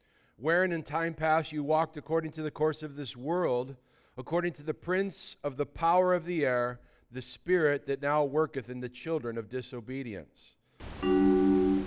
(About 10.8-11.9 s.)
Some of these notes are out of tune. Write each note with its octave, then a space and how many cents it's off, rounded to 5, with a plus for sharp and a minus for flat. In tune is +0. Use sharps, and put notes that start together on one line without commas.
G3 +0 D4 -20 F#4 +0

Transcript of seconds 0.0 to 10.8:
wherein in time past you walked according to the course of this world, according to the prince of the power of the air, the spirit that now worketh in the children of disobedience